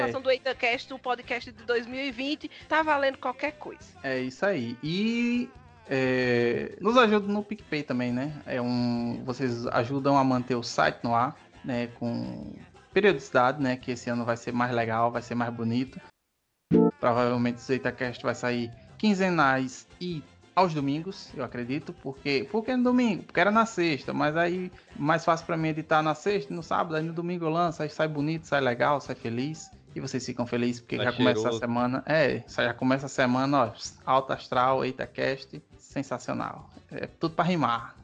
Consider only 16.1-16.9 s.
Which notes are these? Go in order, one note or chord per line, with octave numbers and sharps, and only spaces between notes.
F3 A#3 D4 F4 A4